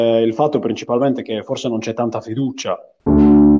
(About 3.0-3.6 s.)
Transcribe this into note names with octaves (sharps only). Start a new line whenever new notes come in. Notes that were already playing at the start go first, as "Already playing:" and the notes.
D2 D3 D4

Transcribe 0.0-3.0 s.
il fatto principalmente che forse non c'è tanta fiducia,